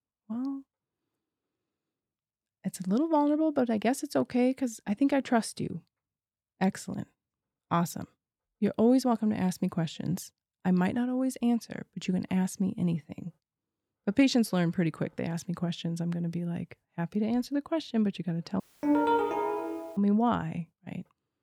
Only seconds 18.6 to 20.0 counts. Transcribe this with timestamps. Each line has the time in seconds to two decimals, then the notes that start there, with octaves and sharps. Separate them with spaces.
18.83 D4
18.95 A#4
19.07 A#4
19.19 G#4
19.31 E4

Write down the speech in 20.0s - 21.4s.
me why, right?